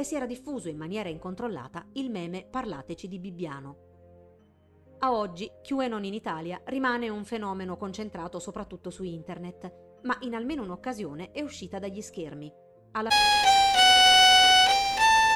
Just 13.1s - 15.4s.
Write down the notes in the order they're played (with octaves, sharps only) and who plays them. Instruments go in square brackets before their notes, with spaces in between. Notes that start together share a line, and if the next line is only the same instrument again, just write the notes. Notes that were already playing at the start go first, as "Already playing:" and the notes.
Already playing: [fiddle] G#5
G5
F#5
G5
A5